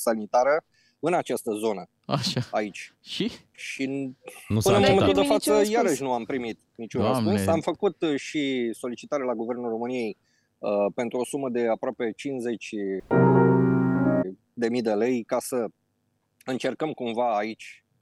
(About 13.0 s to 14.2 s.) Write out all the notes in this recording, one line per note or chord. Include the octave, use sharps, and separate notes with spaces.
C2 C3 F#3 A#4
G#4
F#4 A#4
C#4
D#4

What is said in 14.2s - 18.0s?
de mii de lei ca să încercăm cumva aici,